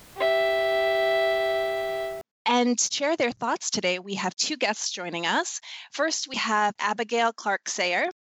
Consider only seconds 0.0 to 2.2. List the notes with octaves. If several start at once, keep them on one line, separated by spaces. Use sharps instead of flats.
G4 E5